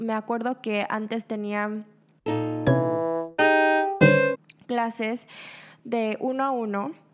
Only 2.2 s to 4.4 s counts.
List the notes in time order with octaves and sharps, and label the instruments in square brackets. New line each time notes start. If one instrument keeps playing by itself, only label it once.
[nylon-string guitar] A#2 D#4 A4
[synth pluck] C3 C#4 G#6 [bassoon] E3
[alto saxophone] D#4 [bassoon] G4 [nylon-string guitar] G#4
[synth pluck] D3 D#3 G3 [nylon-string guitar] C#4 B4 [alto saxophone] C5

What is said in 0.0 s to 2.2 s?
Me acuerdo que antes tenía